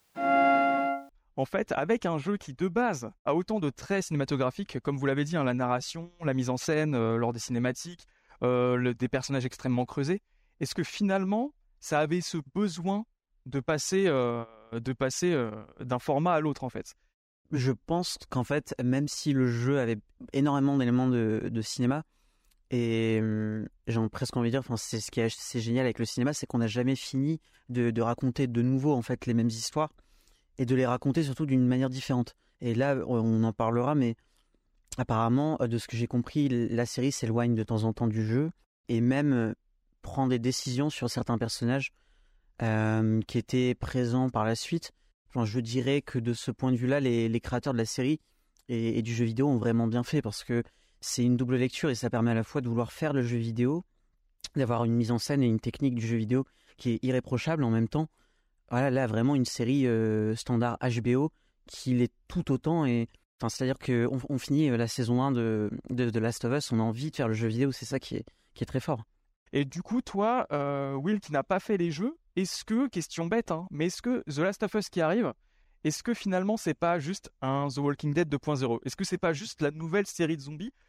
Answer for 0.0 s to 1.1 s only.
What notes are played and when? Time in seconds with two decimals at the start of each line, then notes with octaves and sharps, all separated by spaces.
0.20 C#4 F5